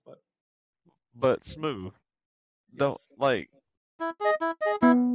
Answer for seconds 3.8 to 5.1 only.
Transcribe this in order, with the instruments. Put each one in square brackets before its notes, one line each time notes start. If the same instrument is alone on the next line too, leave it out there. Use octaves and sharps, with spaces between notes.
[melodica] E4
G#4 D#5
E4
G#4 D#5
[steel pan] B3 [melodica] E4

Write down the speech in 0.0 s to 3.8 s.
But but smooth. Don't like